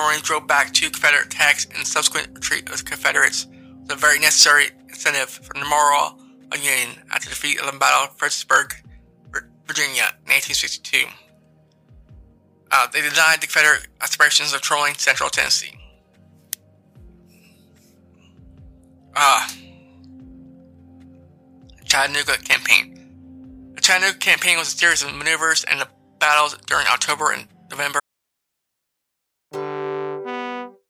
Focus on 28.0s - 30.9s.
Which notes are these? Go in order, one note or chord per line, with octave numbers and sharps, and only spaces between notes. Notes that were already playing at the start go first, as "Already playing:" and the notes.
D3 G3 B4
B3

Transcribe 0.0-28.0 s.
Army drove back two Confederate attacks and subsequent retreat of the Confederates was a very necessary incentive for the morale Union after the defeat of the Battle of Fredericksburg, Virginia in 1862. Uh, they denied the Confederate aspirations of trolling Central Tennessee. Ah. Uh, Chattanooga Campaign. The Chattanooga Campaign was a series of maneuvers and battles during October and November